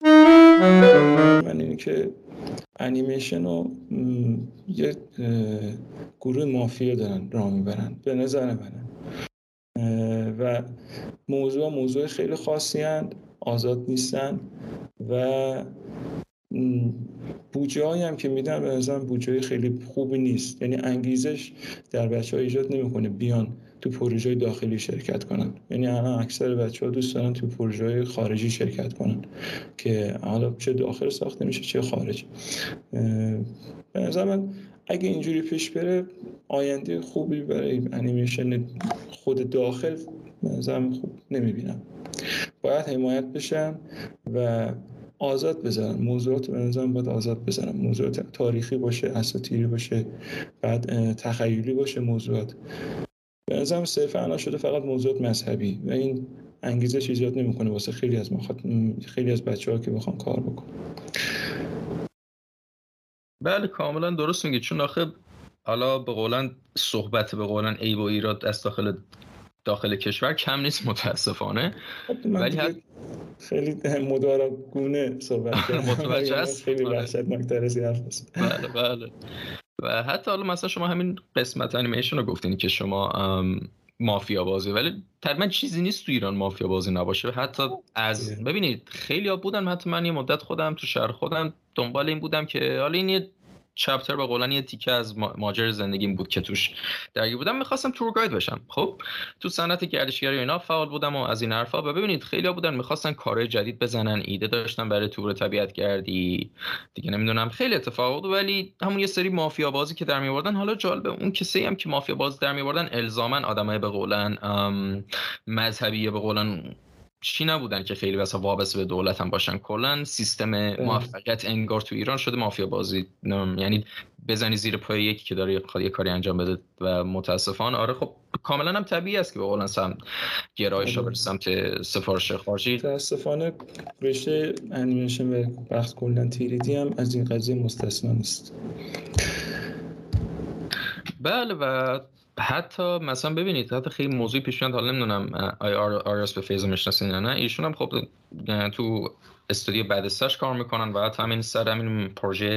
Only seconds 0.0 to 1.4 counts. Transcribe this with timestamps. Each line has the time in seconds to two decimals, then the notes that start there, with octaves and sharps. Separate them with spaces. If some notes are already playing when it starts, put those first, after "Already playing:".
0.04 D#4
0.25 E4
0.60 F#3
0.82 B4
0.93 D3
1.16 D#3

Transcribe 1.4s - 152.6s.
من اینه که انیمیشن رو یه گروه مافیا دارن راه می‌برن. به نظر منه و موضوع موضوع خیلی خاصی هند آزاد نیستن. و بودجه هم که میدن به نظرم بودجه خیلی خوبی نیست. یعنی انگیزش در بچه ایجاد نمی‌کنه بیان تو پروژه داخلی شرکت کنن. یعنی الان اکثر بچه ها دوست دارن تو پروژه خارجی شرکت کنن که حالا چه داخل ساخته میشه چه خارج. به نظر من اگه اینجوری پیش بره آینده خوبی برای انیمیشن خود داخل نظرم خوب نمی‌بینم. باید حمایت بشن و آزاد بذارن موضوعات به نظرم باید آزاد بذارن موضوعات تاریخی باشه اساطیری باشه بعد تخیلی باشه موضوعات. به نظرم صرف انا شده فقط موضوعات مذهبی و این انگیزش ایجاد نمی‌کنه واسه خیلی از. خیلی از بچه ها که بخوان کار بکنن. بله کاملا درست میگی. چون آخه حالا به قولن صحبت به قولن عیب و ایراد از داخل داخل کشور کم نیست متاسفانه. ولی حد... خیلی مدارگونه صحبت متوجه است خیلی آره. وحشتناکتر از بله بله. و حتی حالا مثلا شما همین قسمت انیمیشن رو گفتین که شما مافیا بازی. ولی تقریبا چیزی نیست تو ایران مافیا بازی نباشه. حتی از ببینید خیلی ها بودن حتی من یه مدت خودم تو شهر خودم دنبال این بودم که حالا این یه چپتر به قولن یه تیکه از ماجر زندگیم بود که توش درگیر بودم. می‌خواستم تور گاید بشم. خب تو صنعت گردشگری اینا فعال بودم و از این حرفا. و ببینید خیلی بودن می‌خواستن کارهای جدید بزنن ایده داشتن برای تور طبیعت گردی. دیگه نمی‌دونم خیلی اتفاق بود. ولی همون یه سری مافیا بازی که در میوردن حالا جالبه اون کسی هم که مافیا باز در میوردن الزاما آدمای به قولن مذهبی به قولن چی نبودن که خیلی مثلا وابسته به دولت هم باشن؟ کلا سیستم موفقیت انگار تو ایران شده مافیا بازی. یعنی بزنی زیر پای یکی که داره یه کاری انجام بده و متاسفانه آره خب کاملا هم طبیعی است که به قولن سم گرایش بر سمت سفارش خارجی. متاسفانه رشته انیمیشن و بخش کلا تیریدی هم از این قضیه مستثنا نیست. بله و حتی مثلا ببینید حتی خیلی موضوعی پیش میاد حالا نمی‌دونم آی آر اس به فیز می‌شناسین یا نه ایشون هم خب تو استودیو بعد سش کار می‌کنن و حتی همین سر همین پروژه